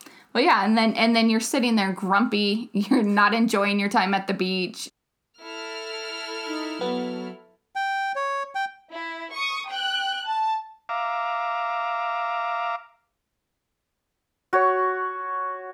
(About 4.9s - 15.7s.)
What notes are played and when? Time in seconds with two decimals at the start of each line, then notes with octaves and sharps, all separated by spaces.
5.41 E4 A4 F6
6.47 D#4
6.81 F#3 B3
7.76 G5
8.15 C#5
8.55 G5
8.91 E4
9.32 C#6 D#6
9.69 G5 F#6
10.25 A5
10.89 E5 F5 A#5 D6
14.53 F#4 C#5